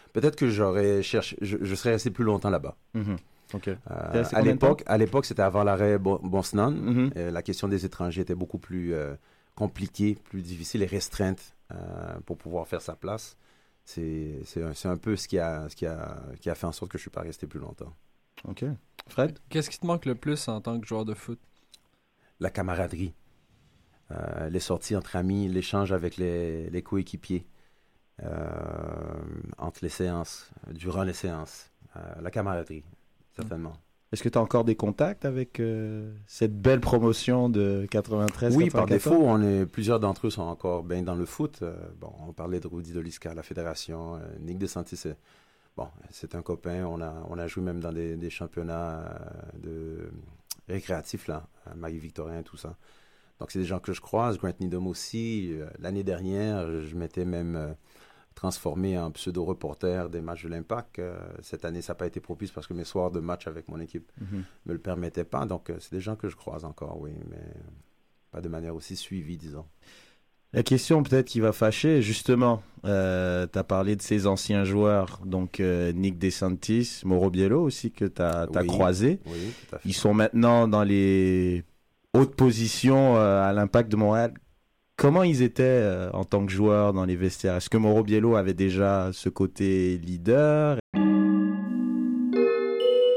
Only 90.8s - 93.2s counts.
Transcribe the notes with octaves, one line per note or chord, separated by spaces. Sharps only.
G3 A3 D#4
B3
G4 A#4
B4 F#7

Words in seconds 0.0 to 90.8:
Peut-être que j'aurais cherché, je, je serais resté plus longtemps là-bas. Mhm. Ok. Euh, à l'époque, à l'époque, c'était avant l'arrêt Bonsnan. Mhm. Euh, la question des étrangers était beaucoup plus euh, compliquée, plus difficile et restreinte euh, pour pouvoir faire sa place. C'est c'est un, un peu ce qui a ce qui a qui a fait en sorte que je suis pas resté plus longtemps. Ok. Fred? Qu'est-ce qui te manque le plus en tant que joueur de foot? La camaraderie, euh, les sorties entre amis, l'échange avec les, les coéquipiers, euh, entre les séances, durant les séances, euh, la camaraderie, certainement. Est-ce que tu as encore des contacts avec euh, cette belle promotion de 93 Oui, par 94? défaut, on est, plusieurs d'entre eux sont encore bien dans le foot. Euh, bon, on parlait de Rudy Doliska à la fédération. Euh, Nick DeSantis, c'est, bon, c'est un copain. On a, on a joué même dans des, des championnats de récréatifs, là, Marie-Victorin, tout ça. Donc, c'est des gens que je croise. Grant Needham aussi. L'année dernière, je m'étais même transformé en pseudo-reporter des matchs de l'Impact. Euh, cette année, ça n'a pas été propice parce que mes soirs de match avec mon équipe Mhm. me le permettaient pas. Donc, euh, c'est des gens que je croise encore, oui, mais pas de manière aussi suivie, disons. La question peut-être qui va fâcher, justement, euh, tu as parlé de ces anciens joueurs, donc euh, Nick DeSantis, Mauro Biello aussi que tu as, Oui. croisé. Oui, tout à fait. Ils sont maintenant dans les hautes positions euh, à l'impact de Montréal. Comment ils étaient euh, en tant que joueurs dans les vestiaires? Est-ce que Mauro Biello avait déjà ce côté leader?